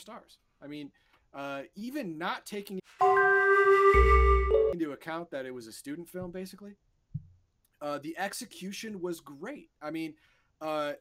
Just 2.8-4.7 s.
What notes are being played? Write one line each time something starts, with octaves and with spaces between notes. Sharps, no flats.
G4 F#5 C6
G6
B1 C#7
A4 C#5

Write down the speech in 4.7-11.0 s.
into account that it was a student film, basically, uh, the execution was great. I mean, uh,